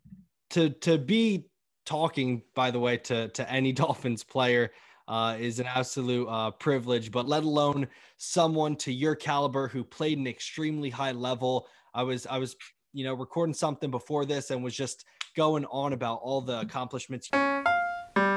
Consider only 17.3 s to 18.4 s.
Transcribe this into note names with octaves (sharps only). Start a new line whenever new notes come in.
C#4
F5
G3